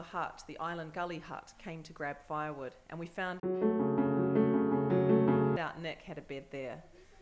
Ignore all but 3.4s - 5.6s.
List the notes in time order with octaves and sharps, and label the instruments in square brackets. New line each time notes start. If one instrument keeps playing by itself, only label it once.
[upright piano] F#3
A3
C#3
C#3
F#3
A3
C#3
C#3
F#3
A3
C#3